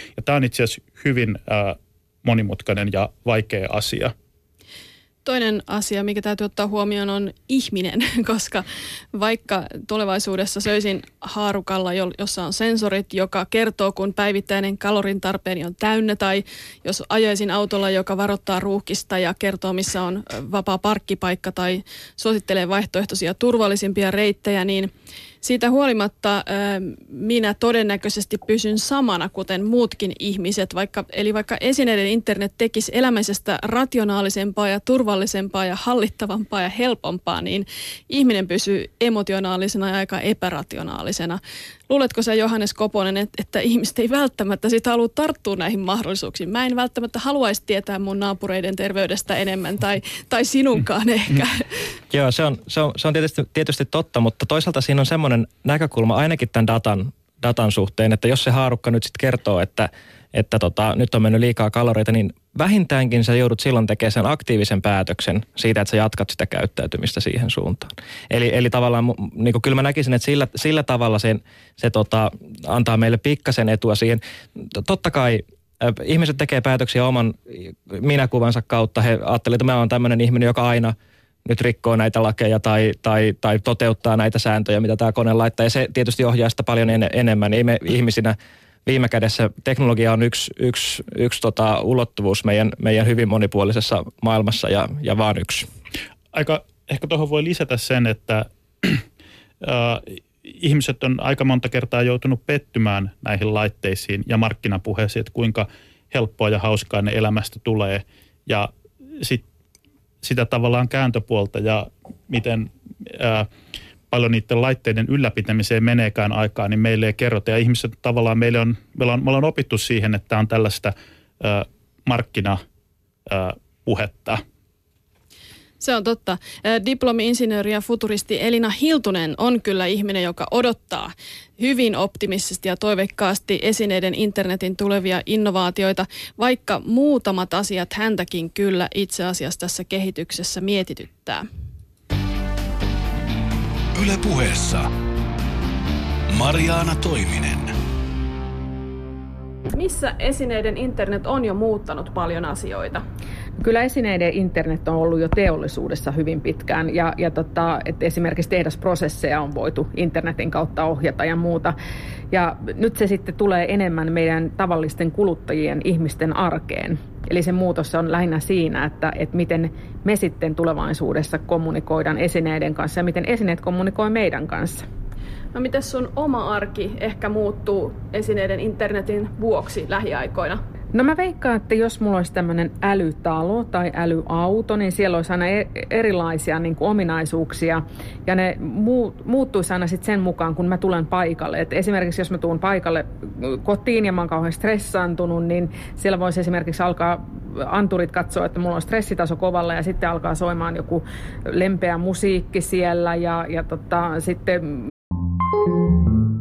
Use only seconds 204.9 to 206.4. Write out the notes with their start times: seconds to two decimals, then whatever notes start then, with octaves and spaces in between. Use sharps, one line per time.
205.11 F2
205.40 C6
205.53 G#4
205.66 F3
205.87 D#2
206.07 A2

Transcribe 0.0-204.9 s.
Ja tämä on itse asiassa hyvin ää, monimutkainen ja vaikea asia. Toinen asia, mikä täytyy ottaa huomioon, on ihminen, koska vaikka tulevaisuudessa söisin haarukalla, jossa on sensorit, joka kertoo, kun päivittäinen kalorin tarpeeni on täynnä, tai jos ajaisin autolla, joka varoittaa ruuhkista ja kertoo, missä on vapaa parkkipaikka, tai suosittelee vaihtoehtoisia turvallisimpia reittejä, niin siitä huolimatta minä todennäköisesti pysyn samana, kuten muutkin ihmiset, vaikka, eli vaikka esineiden internet tekisi elämisestä rationaalisempaa ja turvallisempaa ja hallittavampaa ja helpompaa, niin ihminen pysyy emotionaalisena ja aika epärationaalisena. Luuletko sä Johannes Koponen, että, että ihmiset ei välttämättä sitä halua tarttua näihin mahdollisuuksiin? Mä en välttämättä haluaisi tietää mun naapureiden terveydestä enemmän tai, tai sinunkaan ehkä. Joo, se on, se on, se on tietysti, tietysti totta, mutta toisaalta siinä on semmoinen näkökulma ainakin tämän datan, datan suhteen, että jos se haarukka nyt sitten kertoo, että, että tota, nyt on mennyt liikaa kaloreita, niin vähintäänkin sä joudut silloin tekemään sen aktiivisen päätöksen siitä, että sä jatkat sitä käyttäytymistä siihen suuntaan. Eli, eli tavallaan niin kuin kyllä mä näkisin, että sillä, sillä tavalla sen, se tota, antaa meille pikkasen etua siihen. Totta kai ihmiset tekee päätöksiä oman minäkuvansa kautta. He ajattelevat, että mä oon tämmöinen ihminen, joka aina nyt rikkoo näitä lakeja tai, tai, tai toteuttaa näitä sääntöjä, mitä tämä kone laittaa. Ja se tietysti ohjaa sitä paljon en, enemmän. Ei me ihmisinä viime kädessä teknologia on yksi, yksi, yksi tota, ulottuvuus meidän, meidän hyvin monipuolisessa maailmassa ja, ja vaan yksi. Aika ehkä tuohon voi lisätä sen, että äh, ihmiset on aika monta kertaa joutunut pettymään näihin laitteisiin ja markkinapuheisiin, että kuinka helppoa ja hauskaa ne elämästä tulee. Ja sit, sitä tavallaan kääntöpuolta ja miten ää, paljon niiden laitteiden ylläpitämiseen meneekään aikaa, niin meille ei kerrota. Ja ihmiset tavallaan, meille on, meillä on, me ollaan opittu siihen, että on tällaista ää, markkinapuhetta. Se on totta. Diplomi-insinööri ja futuristi Elina Hiltunen on kyllä ihminen, joka odottaa hyvin optimistisesti ja toiveikkaasti esineiden internetin tulevia innovaatioita, vaikka muutamat asiat häntäkin kyllä itse asiassa tässä kehityksessä mietityttää. Yle puheessa Mariaana Toiminen. Missä esineiden internet on jo muuttanut paljon asioita? Kyllä esineiden internet on ollut jo teollisuudessa hyvin pitkään ja, ja tota, että esimerkiksi tehdasprosesseja on voitu internetin kautta ohjata ja muuta. Ja nyt se sitten tulee enemmän meidän tavallisten kuluttajien ihmisten arkeen. Eli se muutos on lähinnä siinä, että, että miten me sitten tulevaisuudessa kommunikoidaan esineiden kanssa ja miten esineet kommunikoi meidän kanssa. No miten sun oma arki ehkä muuttuu esineiden internetin vuoksi lähiaikoina? No mä veikkaan, että jos mulla olisi tämmöinen älytalo tai älyauto, niin siellä olisi aina e- erilaisia niin kuin ominaisuuksia ja ne muuttuisi aina sitten sen mukaan, kun mä tulen paikalle. Et esimerkiksi jos mä tuun paikalle kotiin ja mä oon kauhean stressaantunut, niin siellä voisi esimerkiksi alkaa anturit katsoo, että mulla on stressitaso kovalla ja sitten alkaa soimaan joku lempeä musiikki siellä ja, ja tota, sitten